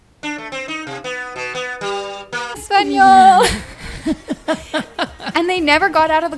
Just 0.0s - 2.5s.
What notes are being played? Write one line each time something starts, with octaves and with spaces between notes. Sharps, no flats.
D4
A3
C4
D#4
C3
B3
B2
B3
G3
A#3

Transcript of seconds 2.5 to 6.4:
español. and they never got out of the